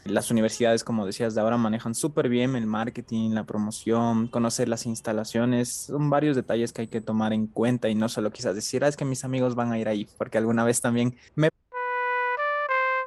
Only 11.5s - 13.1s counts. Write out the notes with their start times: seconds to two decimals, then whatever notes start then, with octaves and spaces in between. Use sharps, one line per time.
11.74 B4
12.37 D5
12.68 C5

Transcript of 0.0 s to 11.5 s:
Las universidades, como decías, de ahora manejan súper bien el marketing, la promoción, conocer las instalaciones, son varios detalles que hay que tomar en cuenta y no solo quizás decir, ah, es que mis amigos van a ir ahí, porque algún una vez también me